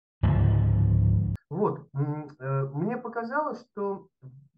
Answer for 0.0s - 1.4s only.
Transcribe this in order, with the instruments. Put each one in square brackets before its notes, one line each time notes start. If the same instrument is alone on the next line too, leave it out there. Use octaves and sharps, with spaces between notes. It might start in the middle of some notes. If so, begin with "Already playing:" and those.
[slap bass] C#2 G#2 D3 F3